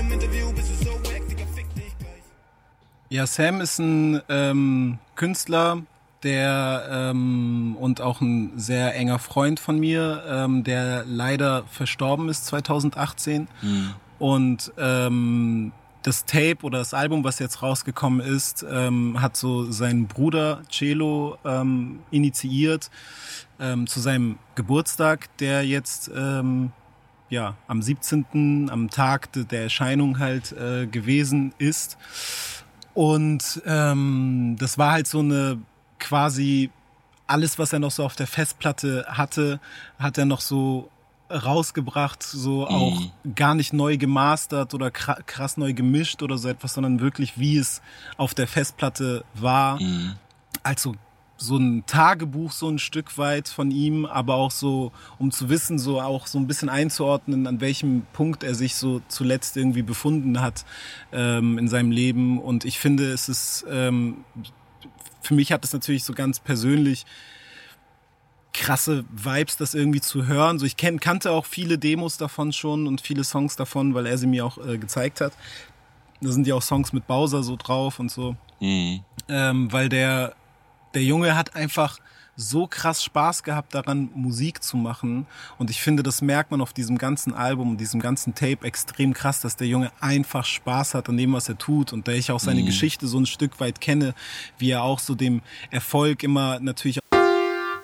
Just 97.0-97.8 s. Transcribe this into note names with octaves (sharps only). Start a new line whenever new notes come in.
F4 G4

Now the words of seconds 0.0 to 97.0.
im Interview bist du so wack, Digga, fick dich gleich. Ja, Sam ist ein ähm, Künstler, der ähm, und auch ein sehr enger Freund von mir, ähm, der leider verstorben ist 2018. Und ähm, das Tape oder das Album, was jetzt rausgekommen ist, ähm, hat so seinen Bruder Celo ähm, initiiert ähm, zu seinem Geburtstag, der jetzt ähm, ja am 17. am Tag de- der Erscheinung halt äh, gewesen ist. Und ähm, das war halt so eine quasi alles, was er noch so auf der Festplatte hatte, hat er noch so rausgebracht, so auch gar nicht neu gemastert oder kra- krass neu gemischt oder so etwas, sondern wirklich wie es auf der Festplatte war. Also so ein Tagebuch so ein Stück weit von ihm, aber auch so, um zu wissen, so auch so ein bisschen einzuordnen, an welchem Punkt er sich so zuletzt irgendwie befunden hat ähm, in seinem Leben. Und ich finde, es ist, ähm, für mich hat es natürlich so ganz persönlich krasse Vibes, das irgendwie zu hören. So ich kenn, kannte auch viele Demos davon schon und viele Songs davon, weil er sie mir auch äh, gezeigt hat. Da sind ja auch Songs mit Bowser so drauf und so. Mhm. Ähm, weil der, der Junge hat einfach so krass Spaß gehabt daran, Musik zu machen. Und ich finde, das merkt man auf diesem ganzen Album und diesem ganzen Tape extrem krass, dass der Junge einfach Spaß hat an dem, was er tut. Und da ich auch seine Geschichte so ein Stück weit kenne, wie er auch so dem Erfolg immer natürlich